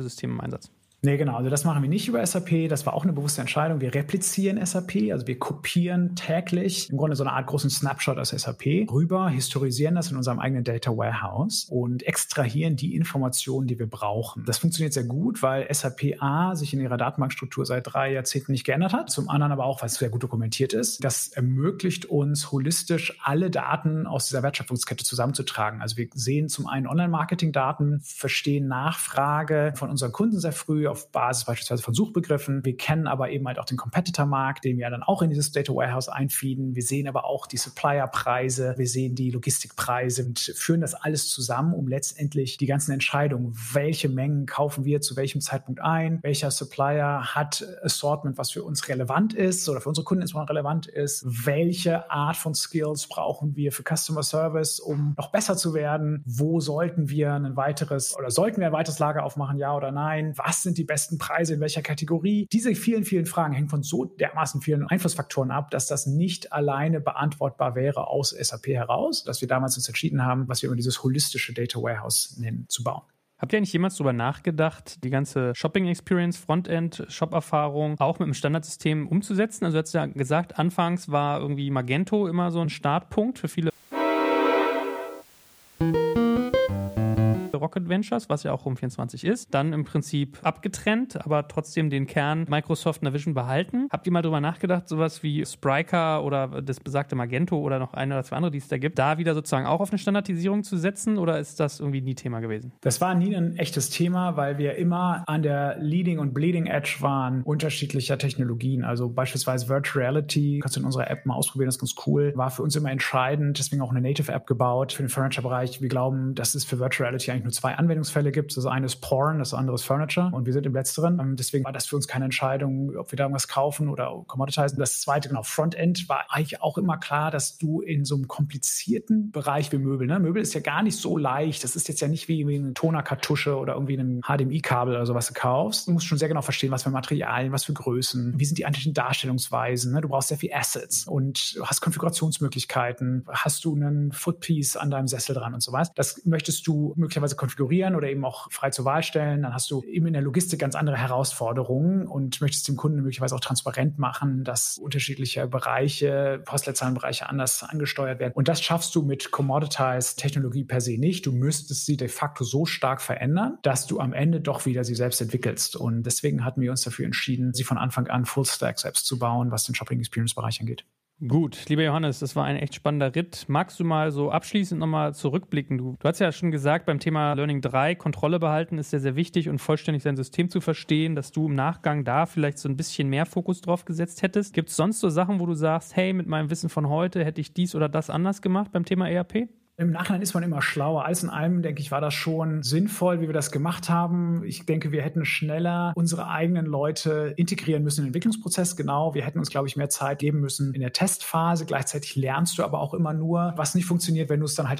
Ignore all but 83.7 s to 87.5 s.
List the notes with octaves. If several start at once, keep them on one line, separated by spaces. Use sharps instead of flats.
C#4 D#4 G4 A#4 B4 E5
E3
A#4
A#3
B3
C5
G2
A2
A2
F#3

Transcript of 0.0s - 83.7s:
Systeme im Einsatz? Nee, genau. Also das machen wir nicht über SAP. Das war auch eine bewusste Entscheidung. Wir replizieren SAP, also wir kopieren täglich im Grunde so eine Art großen Snapshot aus SAP rüber, historisieren das in unserem eigenen Data Warehouse und extrahieren die Informationen, die wir brauchen. Das funktioniert sehr gut, weil SAP A sich in ihrer Datenbankstruktur seit drei Jahrzehnten nicht geändert hat. Zum anderen aber auch, weil es sehr gut dokumentiert ist. Das ermöglicht uns holistisch alle Daten aus dieser Wertschöpfungskette zusammenzutragen. Also wir sehen zum einen Online-Marketing-Daten, verstehen Nachfrage von unseren Kunden sehr früh auf Basis beispielsweise von Suchbegriffen. Wir kennen aber eben halt auch den Competitor-Markt, den wir dann auch in dieses Data Warehouse einfeeden. Wir sehen aber auch die Supplier-Preise, wir sehen die Logistikpreise und führen das alles zusammen, um letztendlich die ganzen Entscheidungen, welche Mengen kaufen wir zu welchem Zeitpunkt ein, welcher Supplier hat Assortment, was für uns relevant ist oder für unsere Kunden insbesondere relevant ist, welche Art von Skills brauchen wir für Customer Service, um noch besser zu werden, wo sollten wir ein weiteres oder sollten wir ein weiteres Lager aufmachen, ja oder nein, was sind die besten Preise in welcher Kategorie? Diese vielen, vielen Fragen hängen von so dermaßen vielen Einflussfaktoren ab, dass das nicht alleine beantwortbar wäre aus SAP heraus, dass wir damals uns entschieden haben, was wir über dieses holistische Data Warehouse nennen, zu bauen. Habt ihr eigentlich jemals darüber nachgedacht, die ganze Shopping Experience, Frontend, Shop-Erfahrung auch mit dem Standardsystem umzusetzen? Also du hast ja gesagt, anfangs war irgendwie Magento immer so ein Startpunkt für viele